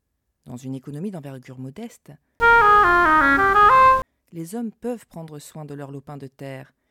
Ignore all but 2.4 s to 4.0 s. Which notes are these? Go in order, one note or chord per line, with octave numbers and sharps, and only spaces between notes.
A#4
G#4
F4
D#4
C#4
G4
G#4
C5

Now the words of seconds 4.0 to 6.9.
les hommes peuvent prendre soin de leurs lopins de terre